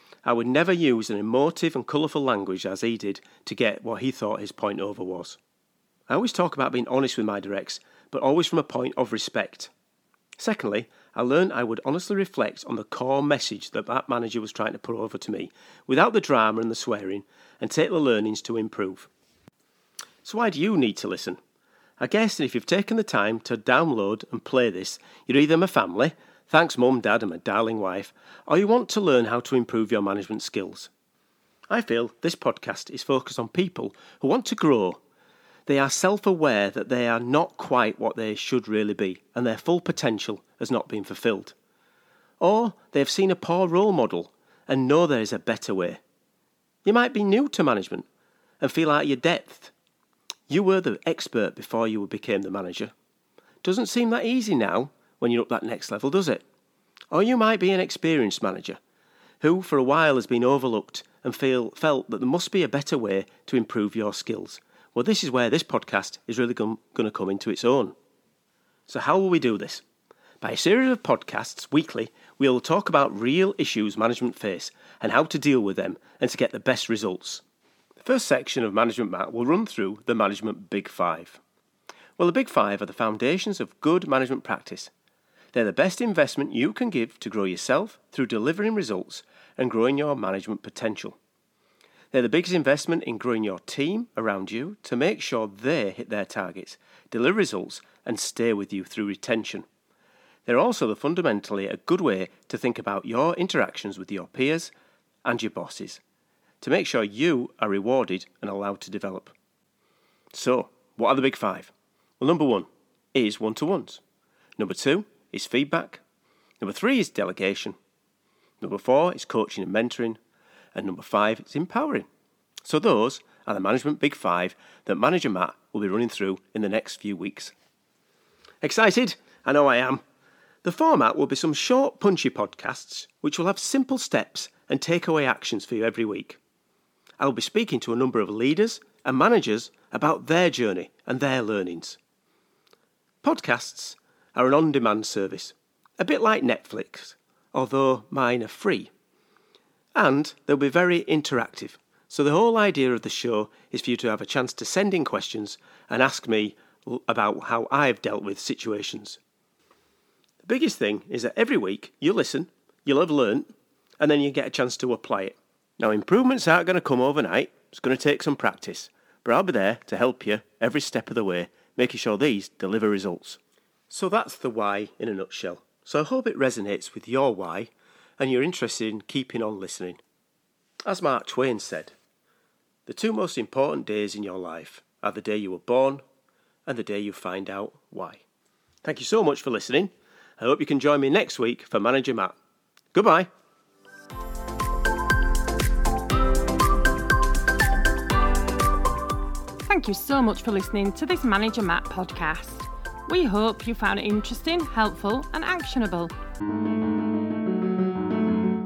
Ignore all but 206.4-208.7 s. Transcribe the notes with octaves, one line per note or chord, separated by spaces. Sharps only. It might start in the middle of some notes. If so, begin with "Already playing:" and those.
Already playing: G#2
A3
A3
G#2
A3
D#4
A3
F#3
F#3
F#3
G#2
A3
F#2
F#3